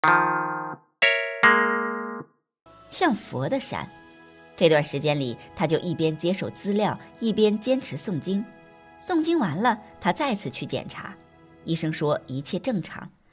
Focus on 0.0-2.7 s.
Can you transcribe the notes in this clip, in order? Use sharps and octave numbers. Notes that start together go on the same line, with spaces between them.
D#3 F3
A#4 C#5 E5
G#3 A#3